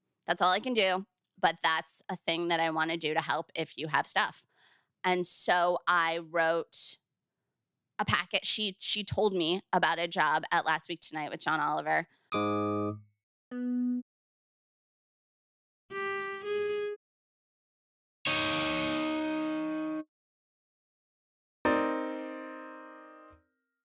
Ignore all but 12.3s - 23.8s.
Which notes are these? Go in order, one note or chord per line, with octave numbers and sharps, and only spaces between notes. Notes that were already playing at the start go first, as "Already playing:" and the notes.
G#2 G#3 D6 D#6
B3
G4
G#4
D#4 C#5
C4 D#4 A#4 D5